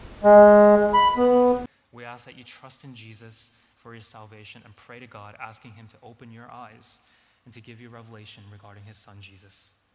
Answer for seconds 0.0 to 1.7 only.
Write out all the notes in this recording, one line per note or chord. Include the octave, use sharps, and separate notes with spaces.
G#3
B5
B3